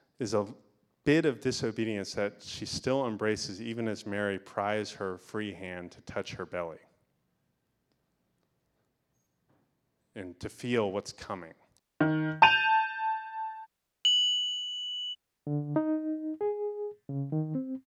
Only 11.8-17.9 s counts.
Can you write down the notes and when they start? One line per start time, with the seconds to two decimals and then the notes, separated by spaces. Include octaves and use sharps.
12.00 D#3
12.42 A5 G6 D#7 F7
14.05 F#7
15.47 D3
15.76 D#4
16.41 G#4
17.09 C#3
17.32 D#3
17.55 C4